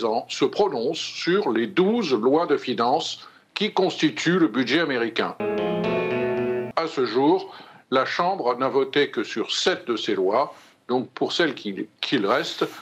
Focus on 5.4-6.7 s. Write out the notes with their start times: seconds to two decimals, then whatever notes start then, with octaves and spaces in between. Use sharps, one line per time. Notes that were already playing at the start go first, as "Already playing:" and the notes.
Already playing: A2 G#3
5.58 F3
5.84 B2 A3
6.11 B2
6.37 B2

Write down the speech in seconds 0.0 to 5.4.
se prononce sur les douze lois de finances qui constituent le budget américain.